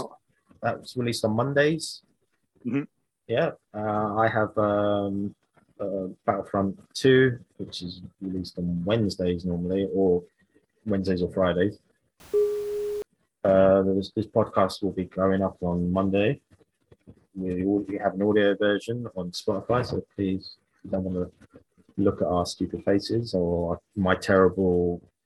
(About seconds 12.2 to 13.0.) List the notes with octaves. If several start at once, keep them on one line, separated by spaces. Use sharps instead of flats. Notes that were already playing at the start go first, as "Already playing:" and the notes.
G#4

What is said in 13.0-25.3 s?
Uh, this, this podcast will be going up on Monday. We already have an audio version on Spotify, so please, if you don't want to look at our stupid faces or my terrible